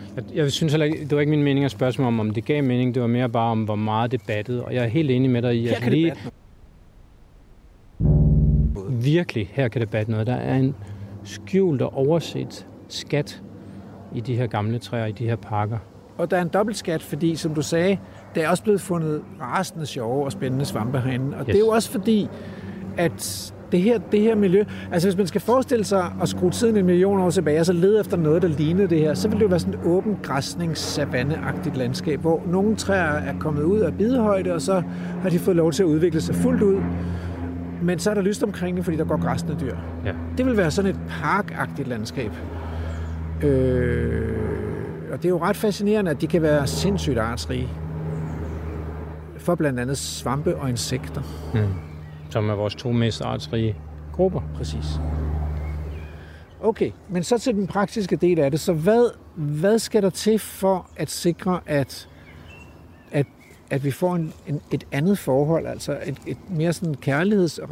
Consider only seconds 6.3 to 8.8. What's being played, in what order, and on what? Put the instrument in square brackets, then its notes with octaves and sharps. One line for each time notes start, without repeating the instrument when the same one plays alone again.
[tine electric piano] A1 D2